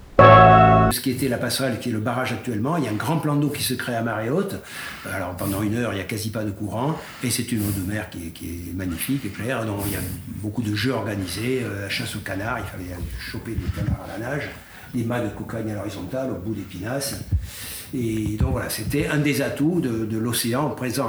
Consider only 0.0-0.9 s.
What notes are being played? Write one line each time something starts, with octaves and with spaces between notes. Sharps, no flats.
A1 F#4 C#5 E5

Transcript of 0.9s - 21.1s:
ce qui était la passerelle, qui est le barrage actuellement. Il y a un grand plan d'eau qui se crée à marée haute. Alors pendant une heure, il n'y a quasi pas de courant, et c'est une eau de mer qui est, magnifique et claire. Donc il y a beaucoup de jeux organisés, euh, la chasse au canard, il fallait choper des canards à la nage, des mâts de cocagne à l'horizontale, au bout des pinasses. Et donc voilà, c'était un des atouts de, l'océan présent